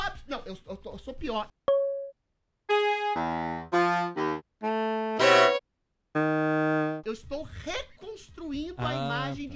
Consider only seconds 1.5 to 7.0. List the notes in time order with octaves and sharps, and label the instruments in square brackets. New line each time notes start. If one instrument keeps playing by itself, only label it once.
[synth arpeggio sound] C#5
[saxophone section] G#4
E2
F3
D#2
[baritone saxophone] A3
[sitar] B2 [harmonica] C4 E4 E5 [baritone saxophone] G4 [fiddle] C#5
[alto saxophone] D#3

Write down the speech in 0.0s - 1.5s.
abs- Não, eu, eu eu sou pior.